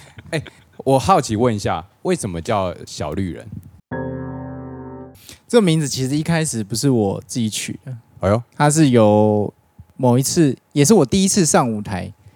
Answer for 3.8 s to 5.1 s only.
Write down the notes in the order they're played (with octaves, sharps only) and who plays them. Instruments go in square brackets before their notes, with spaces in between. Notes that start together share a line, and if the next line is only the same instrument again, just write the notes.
[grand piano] E2 C3 A4 C5 A#5 G#6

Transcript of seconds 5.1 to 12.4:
这个名字其实一开始不是我自己取的，哎呦，它是由某一次，也是我第一次上舞台